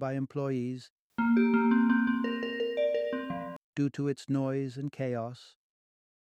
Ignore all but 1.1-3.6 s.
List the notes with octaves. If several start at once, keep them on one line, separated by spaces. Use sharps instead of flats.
A#3
G4
A#3
C4
C4
C4
A#4
A#4
A#4
D5
A#4
C4
F3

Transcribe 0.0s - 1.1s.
by employees